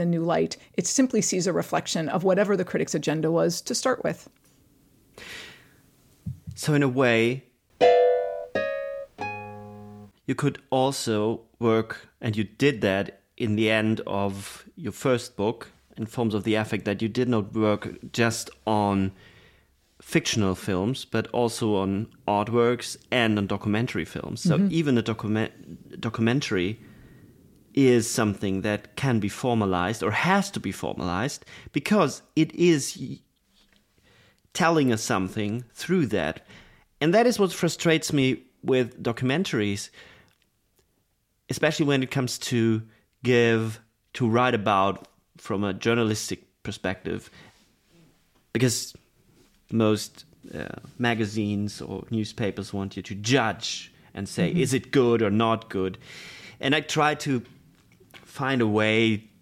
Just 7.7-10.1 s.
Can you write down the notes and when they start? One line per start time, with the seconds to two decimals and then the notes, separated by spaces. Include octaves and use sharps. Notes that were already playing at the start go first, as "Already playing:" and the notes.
7.81 B4 D5 E5 F5
8.55 C#5 D#5
9.18 G#2 G#5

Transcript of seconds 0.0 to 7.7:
a new light. It simply sees a reflection of whatever the critic's agenda was to start with. So in a way,